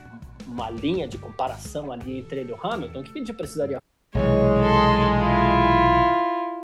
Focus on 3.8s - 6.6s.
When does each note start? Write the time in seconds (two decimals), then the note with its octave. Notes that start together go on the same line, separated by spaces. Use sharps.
4.15 B1 C3 E3 G#3 C#5
4.61 A4 C6
5.18 E4 F4